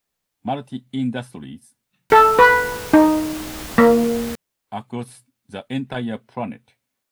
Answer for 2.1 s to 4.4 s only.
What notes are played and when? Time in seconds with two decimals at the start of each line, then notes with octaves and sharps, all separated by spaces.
2.12 A4
2.39 B4
2.93 D#4
3.78 A#3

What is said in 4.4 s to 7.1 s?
across the entire planet